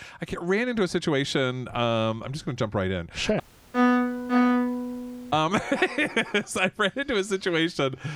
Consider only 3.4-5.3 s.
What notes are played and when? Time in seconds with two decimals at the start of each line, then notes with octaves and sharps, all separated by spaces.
3.75 B3
4.30 B3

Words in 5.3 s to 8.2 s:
Um, so I ran into a situation.